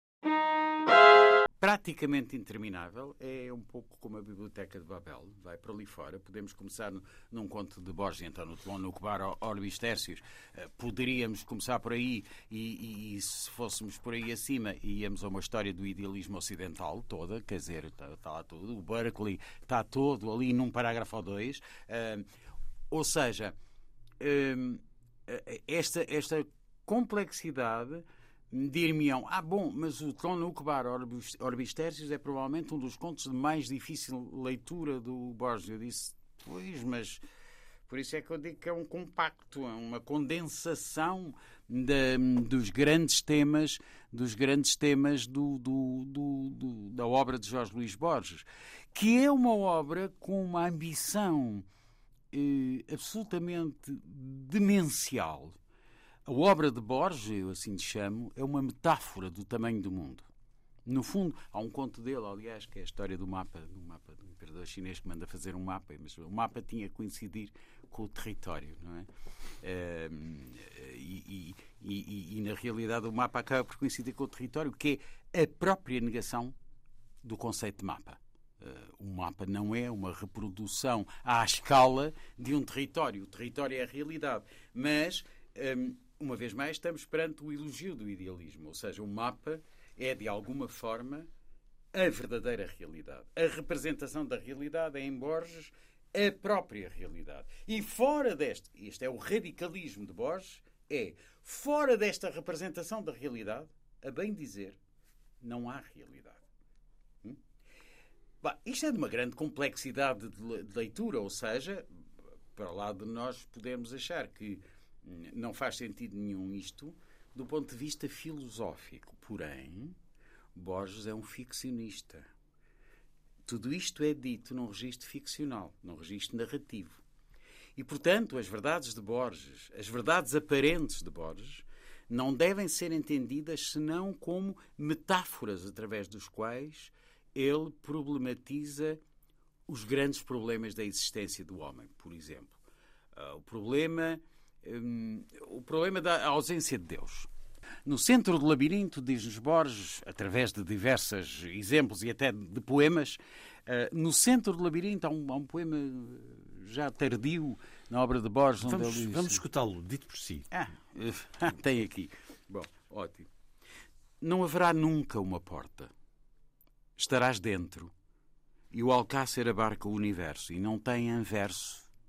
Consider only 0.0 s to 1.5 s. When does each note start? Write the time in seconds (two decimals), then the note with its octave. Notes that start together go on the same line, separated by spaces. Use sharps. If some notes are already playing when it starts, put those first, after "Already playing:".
0.24 D#4
0.88 G#4 C5 E5 F5